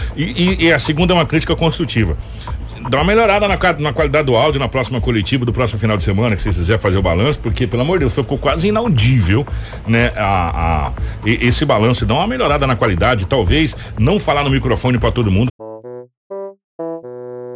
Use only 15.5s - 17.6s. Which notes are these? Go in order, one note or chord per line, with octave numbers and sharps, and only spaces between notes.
A2
B2
G3
E3
B2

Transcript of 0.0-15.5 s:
E, e, e a segunda é uma crítica construtiva dá uma melhorada na, na, qualidade do áudio na próxima coletiva do próximo final de semana, que vocês quiserem fazer o balanço, porque, pelo amor de Deus, ficou quase inaudível, né? A, a, esse balanço dá uma melhorada na qualidade, talvez não falar no microfone para todo mundo,